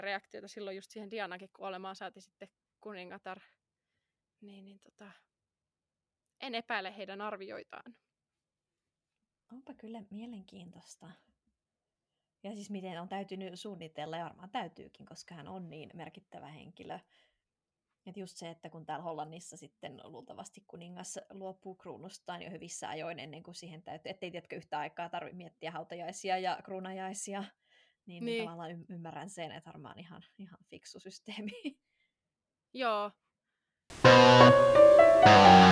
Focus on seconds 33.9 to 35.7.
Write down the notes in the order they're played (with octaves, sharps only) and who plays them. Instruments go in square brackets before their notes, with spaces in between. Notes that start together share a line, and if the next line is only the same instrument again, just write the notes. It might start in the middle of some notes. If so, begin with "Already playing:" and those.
[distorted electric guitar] B2 [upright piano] C5
[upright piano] C#5
D5
E5
[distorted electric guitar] G#2 [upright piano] F#5
[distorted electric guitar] G2
[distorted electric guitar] F#2 [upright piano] G5